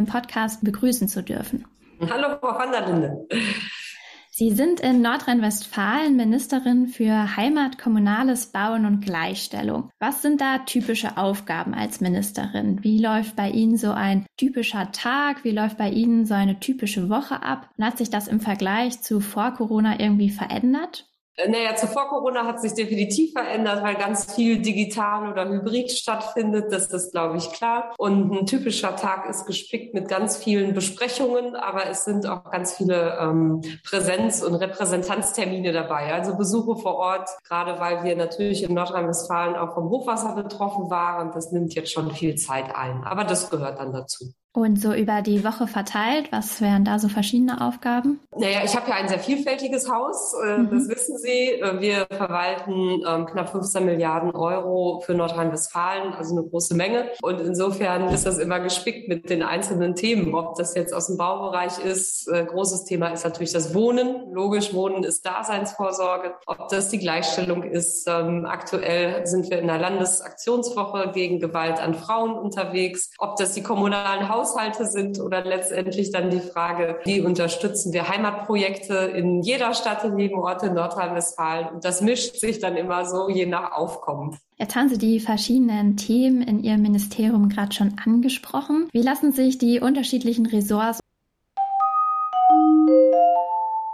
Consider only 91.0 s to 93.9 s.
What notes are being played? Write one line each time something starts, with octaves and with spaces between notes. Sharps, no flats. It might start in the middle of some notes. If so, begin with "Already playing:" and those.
G5
D#6
F#5
D#4
C5
F5
A5